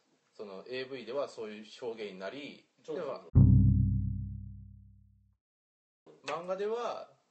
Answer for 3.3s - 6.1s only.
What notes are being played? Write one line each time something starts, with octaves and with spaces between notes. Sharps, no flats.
B1 G2 C3